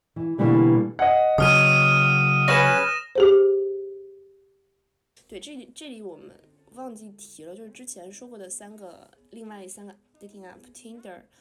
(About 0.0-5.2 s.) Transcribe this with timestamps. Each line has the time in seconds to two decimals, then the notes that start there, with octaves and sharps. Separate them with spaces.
0.16 E3
0.38 B2 D3 E3 G3 A#3
0.99 D#5 F#5
1.38 C#3 F#3 D#6 F6 D#7
2.48 C#4 G#4 B4 A#6 E7
3.15 G4 G#4 C5